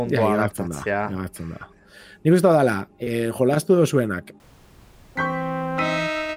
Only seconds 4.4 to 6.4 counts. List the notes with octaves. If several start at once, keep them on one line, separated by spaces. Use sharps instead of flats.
E3 C4 C#6 G6 B6
D#4 E5 E6 B6 D#7